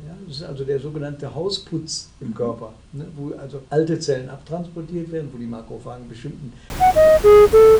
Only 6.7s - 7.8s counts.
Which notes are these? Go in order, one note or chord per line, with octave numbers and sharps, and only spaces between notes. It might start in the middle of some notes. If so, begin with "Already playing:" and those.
F#5
D#5
G#4
A4